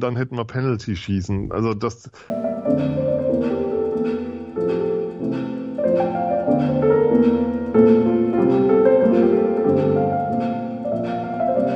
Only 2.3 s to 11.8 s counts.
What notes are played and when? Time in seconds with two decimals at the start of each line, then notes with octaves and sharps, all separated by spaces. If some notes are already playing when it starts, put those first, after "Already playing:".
Already playing: A2 G3 A#3 D5 E5
2.44 E5
2.65 F2 D3 A3 C4 D5
2.97 C5
3.08 D5
3.18 C5
3.29 E2 E3 A#3 A#4
3.50 G4
3.72 A4
3.93 E2 E3 A#3 A4
4.56 A2 F3 A3 C4 A4
4.69 G4
4.81 A4
5.19 C3 E3 A3 C4
5.78 D5
5.84 A2 F3 C4 C5
6.00 G5
6.15 F5
6.31 D5
6.46 E2 D3 A3 D5
6.68 C5
6.82 A4
6.90 A#4
7.11 E2 E3 A#3
7.74 A#2 A3 C4 A4
8.06 F4
8.33 F4
8.38 C3 G3 C4 G4
8.53 G4
8.69 A4
8.85 C5
9.01 A2 G3 A#3 C5
9.12 F4
9.22 G4
9.32 A4
9.57 A4
9.64 G2 D3 A3 C4 G4
9.81 A4
9.96 F5
10.12 F5
10.29 A#2 A3 C4
10.85 D5
10.92 A#2 F3 A#3 E5
11.08 F5
11.23 F5
11.33 F5
11.40 E5
11.48 C5
11.55 C3 G3 A#3 D5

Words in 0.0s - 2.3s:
dann hätten wir Penalty schießen. Also das,